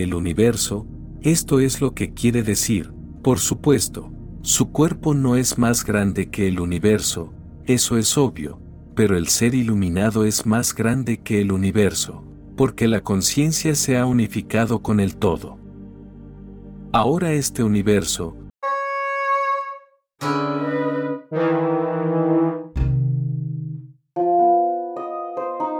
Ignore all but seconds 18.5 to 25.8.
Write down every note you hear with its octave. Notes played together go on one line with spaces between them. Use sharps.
C#5
D3 C#4 E4 G#4 D5
B4 D#5
D#3 E3
C3 D#3
F3
B3
D#5
C5
D#4